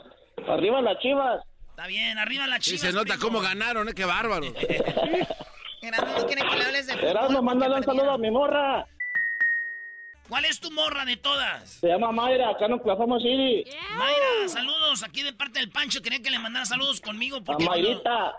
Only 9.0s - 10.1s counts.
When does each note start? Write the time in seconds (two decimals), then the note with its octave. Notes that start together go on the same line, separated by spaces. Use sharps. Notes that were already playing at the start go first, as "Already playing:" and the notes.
Already playing: B6
9.15 A#6
9.41 A#6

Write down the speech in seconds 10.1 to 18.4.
¿Cuál es tu morra de todas? Se llama Mayra, acá en Oklahoma City. Mayra, saludos aquí de parte del Pancho. Quería que le mandara saludos conmigo porque A cuando, Mayrita.